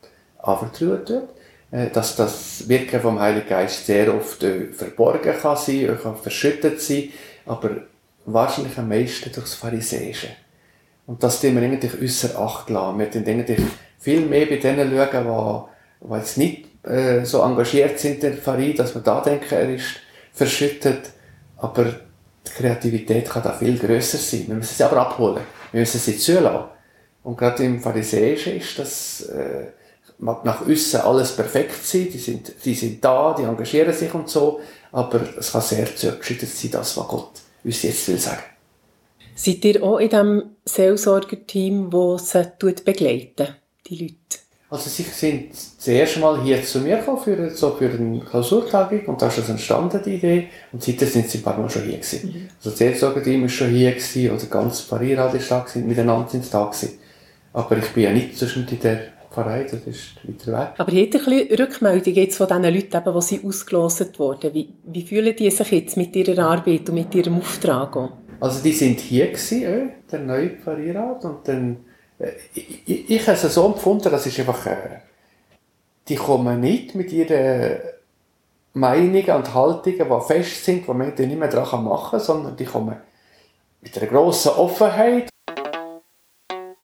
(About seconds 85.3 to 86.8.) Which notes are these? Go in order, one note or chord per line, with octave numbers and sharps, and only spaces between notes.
E3
C#3
D3
E3
F#3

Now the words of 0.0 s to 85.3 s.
anvertraut wird. Äh, dass das Wirken vom Heiligen Geist sehr oft äh, verborgen kann sein, kann verschüttet sein, aber wahrscheinlich am meisten durchs Pharisäische. Und das tun wir eigentlich außer Acht lassen. Wir tun eigentlich viel mehr bei denen schauen, die, die jetzt nicht äh, so engagiert sind in der Pfarrie, dass man da denken, er ist verschüttet. Aber die Kreativität kann da viel grösser sein. Wir müssen sie aber abholen. Wir müssen sie zulassen. Und gerade im Pharisäischen ist das, äh, mag nach außen alles perfekt sein, die sind, die sind da, die engagieren sich und so, aber es kann sehr zurückgeschüttet sein, das, was Gott uns jetzt will sagen. Seid ihr auch in diesem Seelsorgerteam, das sie begleiten, die Leute? Also sie sind das erste Mal hier zu mir gekommen für, so für eine Klausurtagung und da ist das entstanden, die Idee. Und seitdem sind sie ein paar Mal schon hier gewesen. Mhm. Also das Seelsorgerteam war schon hier gewesen, oder ganz Parierrad ist da gewesen, miteinander sind sie da gewesen. Aber ich bin ja nicht zwischen in der Pfarrei, das ist weiter weg. Aber ihr habt ein bisschen Rückmeldung jetzt von diesen Leuten, eben, die sie ausgelost wurden. Wie, wie fühlen die sich jetzt mit ihrer Arbeit und mit ihrem Auftrag? Auch? Also die sind hier gewesen, äh, der neue Pfarrierrat, und dann äh, ich, ich, ich habe es so empfunden, das ist einfach, äh, die kommen nicht mit ihren Meinungen und Haltungen, die fest sind, die man nicht mehr daran machen kann, sondern die kommen mit einer grossen Offenheit